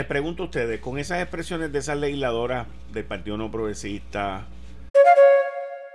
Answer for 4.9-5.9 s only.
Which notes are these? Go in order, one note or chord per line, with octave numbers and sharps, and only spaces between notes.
C#5
F5
C#5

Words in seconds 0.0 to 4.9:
Les pregunto a ustedes, con esas expresiones de esas legisladoras del Partido No Progresista